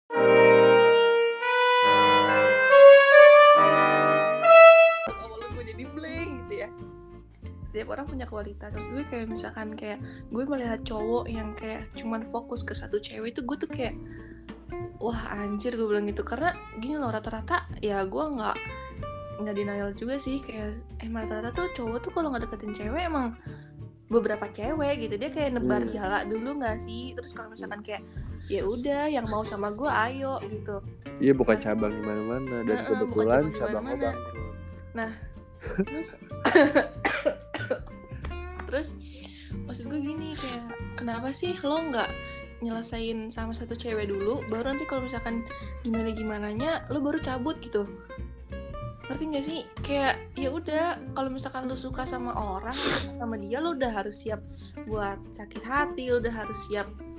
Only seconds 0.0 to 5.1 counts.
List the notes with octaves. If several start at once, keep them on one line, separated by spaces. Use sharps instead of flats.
A#2 G3 C4 D#4 A#4
B4
G#2 D#3 G3
C5
C#5
D5
D3 G3 B3 D#4 D#5
E5